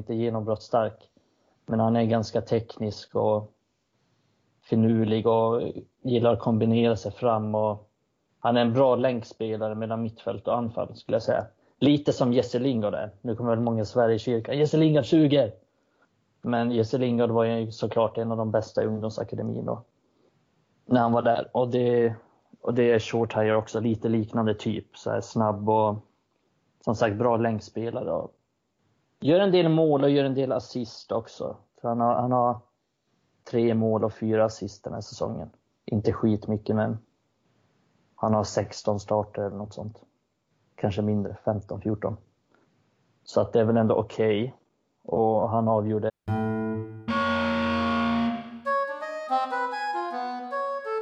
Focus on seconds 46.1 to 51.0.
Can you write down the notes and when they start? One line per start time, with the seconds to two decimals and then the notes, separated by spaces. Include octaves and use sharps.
46.28 A2
47.08 A#3 C#5
48.66 C#5
48.89 D4
49.01 D#5
49.30 C4
49.51 B4
49.72 G#5
49.94 F4
50.12 B3
50.52 C#5
50.86 A4